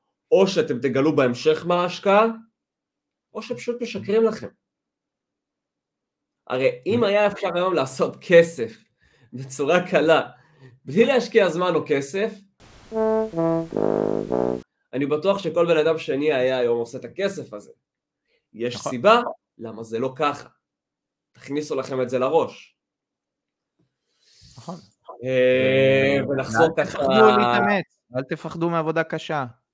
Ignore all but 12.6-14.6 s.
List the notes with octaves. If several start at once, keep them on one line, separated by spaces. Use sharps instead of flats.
A3
E3
G#1
B1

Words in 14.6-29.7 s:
אני בטוח שכל בן אדם שני היה היום עושה את הכסף הזה. יש נכון. סיבה למה זה לא ככה. תכניסו לכם את זה לראש. נכון. אה, ונחזור ככה... אל תפחדו מעבודה קשה.